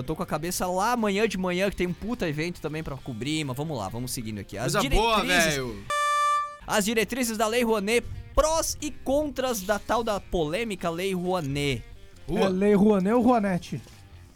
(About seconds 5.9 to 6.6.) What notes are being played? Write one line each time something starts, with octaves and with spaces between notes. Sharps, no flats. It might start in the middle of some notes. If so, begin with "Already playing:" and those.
Already playing: D5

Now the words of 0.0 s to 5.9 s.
Eu tô com a cabeça lá amanhã de manhã, que tem um puta evento também pra cobrir, mas vamos lá, vamos seguindo aqui. As Coisa boa, diretrizes, velho.